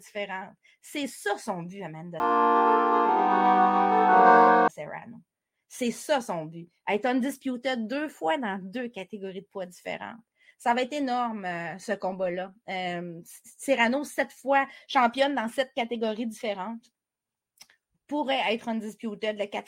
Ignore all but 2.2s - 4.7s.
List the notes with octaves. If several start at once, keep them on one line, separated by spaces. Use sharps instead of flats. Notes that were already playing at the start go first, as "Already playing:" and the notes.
Already playing: A#3 D4 F4
G4
A4
G4
G#4
G3 B3 D#4 G#4
G4
F#4
G4
F#4
G4
A4
F#3 A#3 D#4 F#4 B4
C5
C#5
C5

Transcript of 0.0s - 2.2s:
différentes. C'est ça son but, Amanda